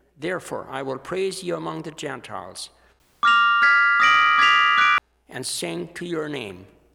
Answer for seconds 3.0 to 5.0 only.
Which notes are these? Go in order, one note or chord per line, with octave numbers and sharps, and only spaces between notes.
D6 F6 A#6 F7
F6 G#6 B6
D#6 A#6 D7 F#7
D6 G#6 B6 F7
D6 F#6 D7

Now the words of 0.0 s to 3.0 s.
Therefore, I will praise you among the Gentiles